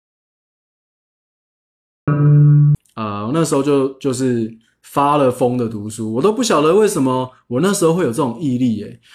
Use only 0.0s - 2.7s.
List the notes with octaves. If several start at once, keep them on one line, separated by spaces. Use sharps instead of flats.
D3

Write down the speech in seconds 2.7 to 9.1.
呃，那时候就就是发了疯的读书，我都不晓得为什么我那时候会有这种毅力诶，